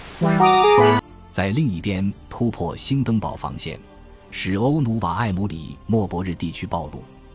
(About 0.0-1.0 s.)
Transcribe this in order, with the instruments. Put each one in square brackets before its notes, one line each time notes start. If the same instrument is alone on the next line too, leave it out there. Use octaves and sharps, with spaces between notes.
[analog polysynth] E3 G3
[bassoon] F#4 [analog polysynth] A#5 D6 D#6
[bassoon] G#4
[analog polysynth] A2 B3 B5